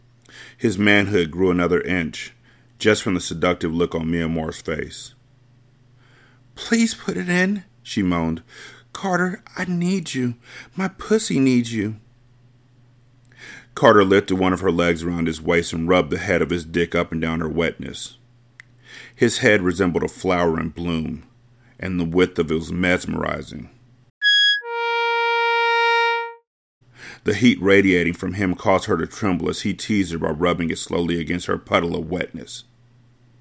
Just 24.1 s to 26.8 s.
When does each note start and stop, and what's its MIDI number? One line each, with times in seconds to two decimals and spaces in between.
24.23 24.54 92
24.64 26.37 70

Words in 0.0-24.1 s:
His manhood grew another inch, just from the seductive look on Miamor's face. Please put it in, she moaned. Carter, I need you. My pussy needs you. Carter lifted one of her legs around his waist and rubbed the head of his dick up and down her wetness. His head resembled a flower in bloom, and the width of it was mesmerizing.